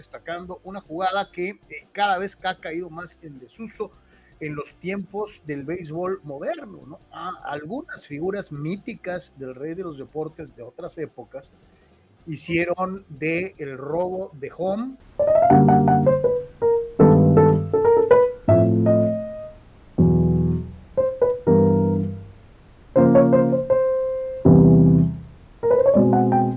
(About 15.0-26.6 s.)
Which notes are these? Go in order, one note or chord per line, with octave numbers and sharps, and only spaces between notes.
D5
D#5
E5
F5
F#2 D3 G3 A#3 F#5
F#5
F#5
C5
B4
A#4
G2 D#3 G#3 B3 A4
A4
A4
A#4
A4
B4
A2 F3 A3 C4 E5
D#5
E2 B2 F#3
C5
B4
G2 E3 G3 B3 A#4
C#3 F3 A#3 C5
C#5
C5
C5
C5
E2 C3 E3 G3 B3
A#4
B4
C5
C#5
B2 G#3 C4 D5
F#5
G5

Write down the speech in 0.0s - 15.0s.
destacando una jugada que eh, cada vez ha caído más en desuso en los tiempos del béisbol moderno. ¿no? algunas figuras míticas del rey de los deportes de otras épocas hicieron de el robo de home